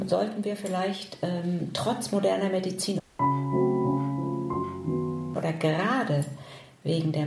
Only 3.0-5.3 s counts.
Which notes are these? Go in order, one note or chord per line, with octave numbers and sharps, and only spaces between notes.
C#3 B5
F#3 A3 C4
C#3
F3 A3
F#2 C6
D#3 F#3 B3